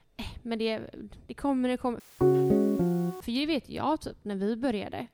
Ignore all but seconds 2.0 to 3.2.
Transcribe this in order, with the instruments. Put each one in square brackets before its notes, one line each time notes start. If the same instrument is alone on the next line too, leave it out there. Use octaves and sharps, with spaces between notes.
[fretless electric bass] C#3 [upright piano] F#4
[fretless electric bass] G#3 C#4
F3